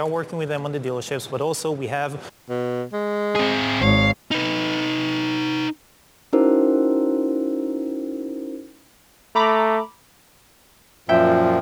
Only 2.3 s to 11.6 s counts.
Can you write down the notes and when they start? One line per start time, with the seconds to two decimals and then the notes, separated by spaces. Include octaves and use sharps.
2.49 B2
2.93 G#3
3.35 C4 G#4
3.82 G#1 C#5 F5
4.31 D#4 B4
6.33 C#4 D#4 E4 F#4 A#4 C5
9.35 A3 A#5 B5 D6
11.09 F#2 A#2 F3 E5 G5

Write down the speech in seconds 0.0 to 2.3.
are working with them on the dealerships, but also we have